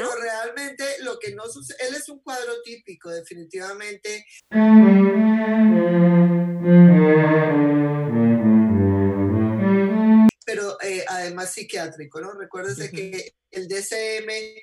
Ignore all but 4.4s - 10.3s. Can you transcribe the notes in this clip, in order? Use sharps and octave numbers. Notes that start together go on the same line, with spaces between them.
A3
G3
A3
F3
F3
D#3
D3
A#2
A2
G2
A2
G3
A3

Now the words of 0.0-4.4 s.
Pero realmente lo que no sucede, él es un cuadro típico, definitivamente,